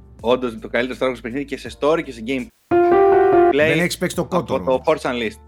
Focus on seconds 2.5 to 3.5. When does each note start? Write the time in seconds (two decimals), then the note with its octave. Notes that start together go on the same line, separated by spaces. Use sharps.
2.71 F4
2.91 G4
3.12 F#4
3.32 F4